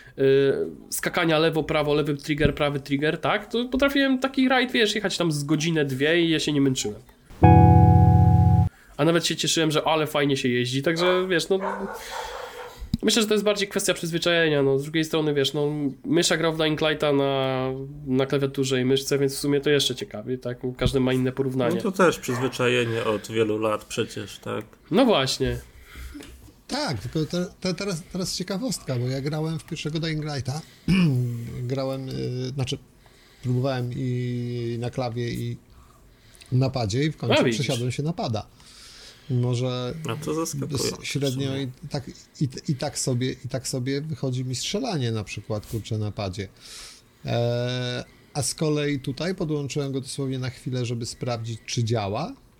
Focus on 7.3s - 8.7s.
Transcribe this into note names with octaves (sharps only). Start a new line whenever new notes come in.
E2 G2 B2 E3 F#5 G#5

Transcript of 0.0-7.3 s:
e, skakania lewo, prawo, lewy trigger, prawy trigger, tak, to potrafiłem taki rajd, wiesz, jechać tam z godzinę, dwie i ja się nie męczyłem.